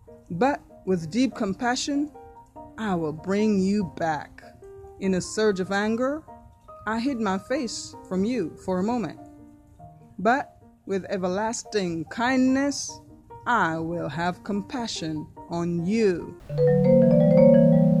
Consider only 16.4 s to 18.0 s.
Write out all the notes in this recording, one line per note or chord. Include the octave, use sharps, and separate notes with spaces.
D3
B4
F#3
A#3 C5
E3
D5
G3
C5
A#3 C#5
E3
G3